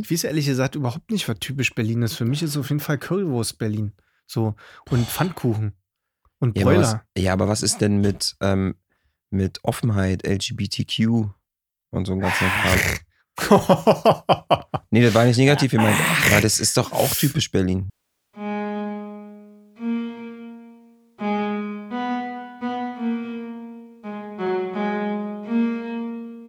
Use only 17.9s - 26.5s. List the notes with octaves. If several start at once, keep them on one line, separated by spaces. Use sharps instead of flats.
G#3
A#3
G#3
B3
B3
A#3
G#3
F#3
G#3
A#3